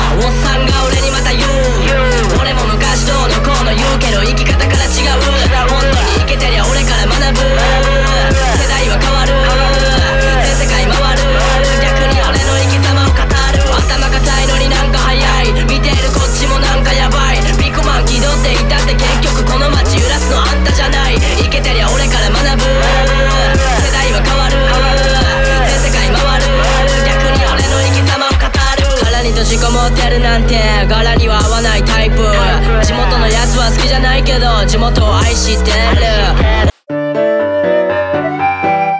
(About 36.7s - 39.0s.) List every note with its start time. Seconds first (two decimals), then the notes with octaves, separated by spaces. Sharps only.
36.89 D3 D5
37.14 A3 E4 D5
37.39 G2
37.63 F#3 B3 E4
37.89 F#2
38.13 D3 G3 D4 F#4
38.22 E5
38.30 F#5
38.39 F#2 G5
38.63 E3 G3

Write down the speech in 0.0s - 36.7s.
おっさんが俺にまた言う。俺も昔どうのこうの言うけど生き方から違う。本当に生けてりゃ俺から学ぶ。じこもってるなんて柄には合わないタイプ。地元のやつは好きじゃないけど地元を愛してる。